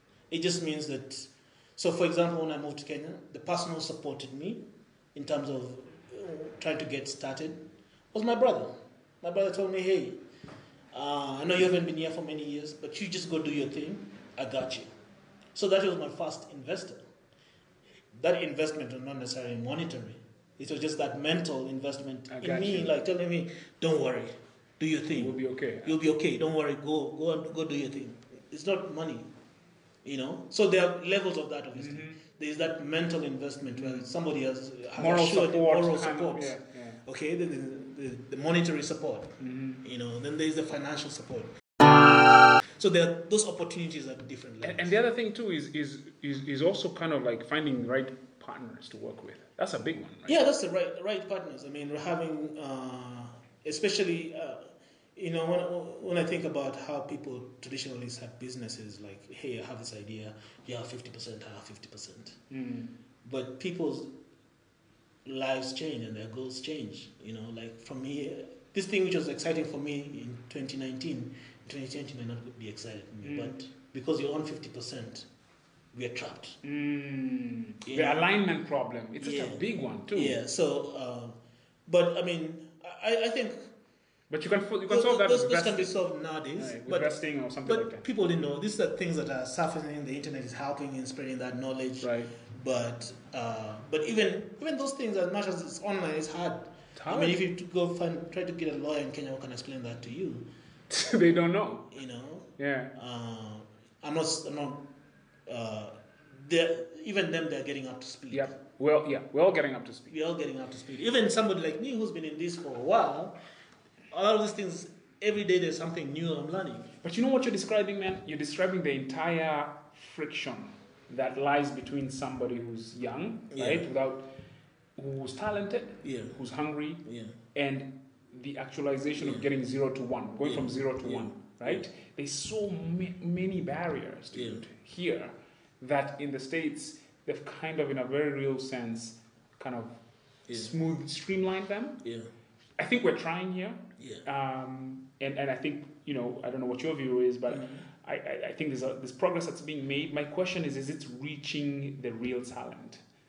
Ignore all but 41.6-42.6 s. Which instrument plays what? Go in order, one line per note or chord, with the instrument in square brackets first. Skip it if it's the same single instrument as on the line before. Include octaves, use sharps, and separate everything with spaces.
[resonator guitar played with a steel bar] B2 D3 D4 [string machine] G5 E6 F6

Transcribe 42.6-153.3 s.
So there are those opportunities at different levels. And, and the other thing too is, is is is also kind of like finding right partners to work with. That's a big one, right? Yeah, that's the right right partners. I mean, we're having, uh, especially, uh, you know, when, when I think about how people traditionally start businesses, like, hey, I have this idea, you have fifty percent, I have fifty percent. Mm. But people's lives change and their goals change. You know, like for me, this thing which was exciting for me in 2019, 2020 may not be exciting for me. Mm. But because you're on fifty percent, we are trapped. Mm. The alignment problem. It's such Yeah. a big one too. Yeah. So, uh, but I mean, I, I think But you can you can those, solve that those, those can be solved nowadays. right, but or something but like that. people didn't know. These are things that are surfacing. The internet is helping in spreading that knowledge. Right. But uh, but even even those things, as much as it's online, it's hard. It's I mean, if you go find try to get a lawyer in Kenya who can explain that to you, they don't know. you know, Yeah. uh, I'm not. I'm not. Uh, even them, they're getting up to speed. Yeah. Well, yeah. We're all getting up to speed. We're all getting up to speed. Even somebody like me who's been in this for a while, a lot of these things, every day there's something new I'm learning. But you know what you're describing, man? You're describing the entire friction that lies between somebody who's young, Yeah. right, without who's talented, Yeah. who's hungry, Yeah. and the actualization of getting zero to one, going Yeah. from zero to Yeah. one, right? There's so ma- many barriers to Yeah. here that in the states they've kind of, in a very real sense, kind of Yeah. smooth, streamlined them. Yeah. I think we're trying here. Yeah. Um, and, and I think, you know, I don't know what your view is, but Mm-hmm. I, I, I think there's, a, there's progress that's being made. My question is, is it reaching the real talent?